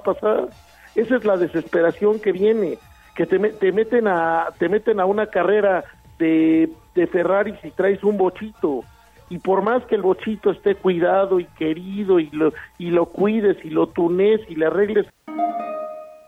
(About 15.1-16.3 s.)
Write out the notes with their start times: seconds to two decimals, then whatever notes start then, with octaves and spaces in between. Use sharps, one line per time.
15.28 D#4
15.38 F5
15.49 D4
15.59 D#5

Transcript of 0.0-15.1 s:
pasar. Esa es la desesperación que viene, que te, te meten a te meten a una carrera de, de Ferrari si traes un bochito y por más que el bochito esté cuidado y querido y lo, y lo cuides y lo tunes y le arregles